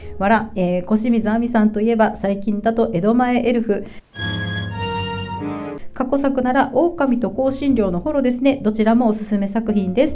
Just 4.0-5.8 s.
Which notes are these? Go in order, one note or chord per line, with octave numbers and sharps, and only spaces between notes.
E2 G#2 F3 G#6
G1 F#2 A#4 A#5 F6
G#1 D3 G#3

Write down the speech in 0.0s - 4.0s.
わら、えー、小清水亜美さんといえば最近だと江戸前エルフ。